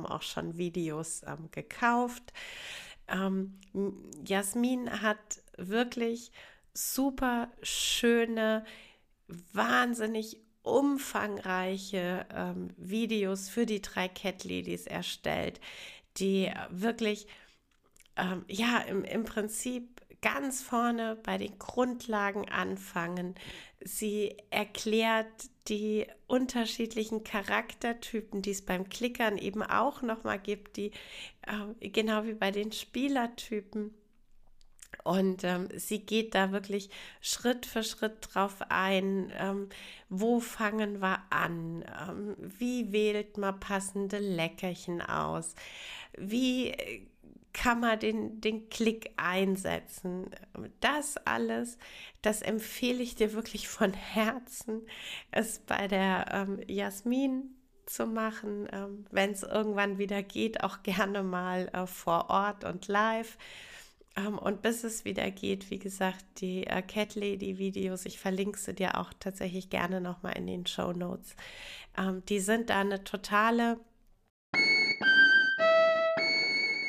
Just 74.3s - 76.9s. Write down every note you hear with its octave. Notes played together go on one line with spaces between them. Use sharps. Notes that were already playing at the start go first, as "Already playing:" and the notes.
C#7
G6
E5
C#7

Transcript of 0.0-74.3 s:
auch schon Videos ähm, gekauft. Ähm, Jasmin hat wirklich super schöne, wahnsinnig umfangreiche ähm, Videos für die drei Cat Ladies erstellt, die wirklich ähm, ja, im, im Prinzip ganz vorne bei den Grundlagen anfangen. Sie erklärt die unterschiedlichen Charaktertypen, die es beim Klickern eben auch nochmal gibt, die äh, genau wie bei den Spielertypen. Und ähm, sie geht da wirklich Schritt für Schritt drauf ein. Ähm, wo fangen wir an? Ähm, wie wählt man passende Leckerchen aus? Wie äh, kann man den, den Klick einsetzen. Das alles, das empfehle ich dir wirklich von Herzen, es bei der ähm, Jasmin zu machen, ähm, wenn es irgendwann wieder geht, auch gerne mal äh, vor Ort und live. Ähm, und bis es wieder geht, wie gesagt, die äh, Cat Lady Videos, ich verlinke sie dir auch tatsächlich gerne nochmal in den Show Notes. Ähm, die sind da eine totale